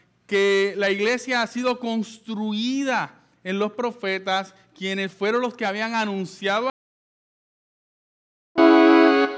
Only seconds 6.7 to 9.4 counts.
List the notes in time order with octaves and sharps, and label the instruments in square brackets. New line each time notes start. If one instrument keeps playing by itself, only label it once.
[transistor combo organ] C#4 G#4 F#5 [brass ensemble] E4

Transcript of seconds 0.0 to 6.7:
que la iglesia ha sido construida en los profetas, quienes fueron los que habían anunciado